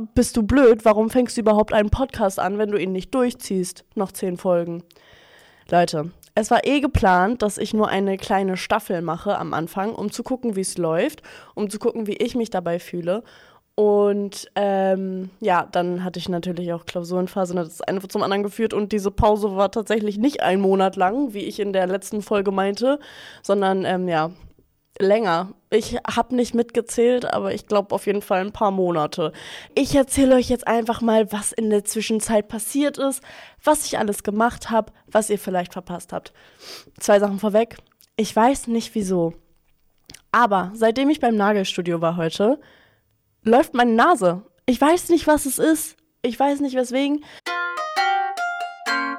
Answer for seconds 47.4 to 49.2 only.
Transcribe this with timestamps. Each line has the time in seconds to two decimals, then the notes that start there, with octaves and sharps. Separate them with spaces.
47.46 F4 B4
47.77 D#5
47.96 F#4 G4 F6
48.37 F5
48.60 F5
48.86 A#3 C#4 C6 G6